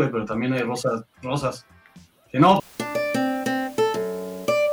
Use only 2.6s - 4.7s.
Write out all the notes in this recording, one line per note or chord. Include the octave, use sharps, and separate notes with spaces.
D4
D5
C4
C4
A4
F#2
D5